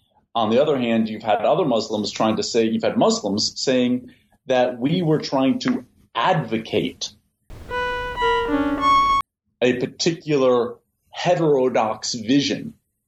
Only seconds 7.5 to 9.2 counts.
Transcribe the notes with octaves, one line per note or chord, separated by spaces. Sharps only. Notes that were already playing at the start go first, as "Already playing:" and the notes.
B4
A#4 B5
C#4 D4
C#6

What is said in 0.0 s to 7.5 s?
On the other hand, you've had other Muslims trying to say, you've had Muslims saying that we were trying to advocate